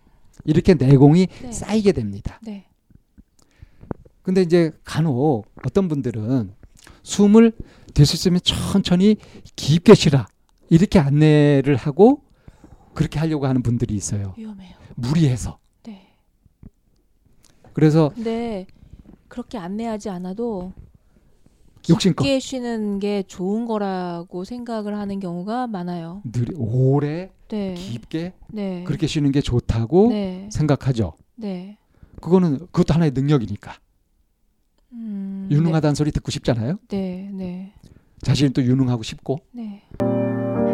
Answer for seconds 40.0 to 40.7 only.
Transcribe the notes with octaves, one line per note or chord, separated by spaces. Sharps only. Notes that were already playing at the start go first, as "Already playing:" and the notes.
Already playing: A#2 G3 C4 D5
G3 A#3 D4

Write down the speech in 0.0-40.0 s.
이렇게 내공이 네. 쌓이게 됩니다. 네. 근데 이제 간혹 어떤 분들은 숨을 될수 있으면 천천히 깊게 쉬라 이렇게 안내를 하고 그렇게 하려고 하는 분들이 있어요. 위험해요. 무리해서. 네. 그래서 근데 그렇게 안내하지 않아도 욕심껏 깊게 쉬는 게 좋은 거라고 생각을 하는 경우가 많아요. 늘 오래 네. 깊게 네. 그렇게 쉬는 게 좋다고 네. 생각하죠. 네. 그거는 그것도 하나의 능력이니까. 음, 유능하다는 소리 듣고 싶잖아요. 네. 네. 자신이 또 유능하고 싶고. 네.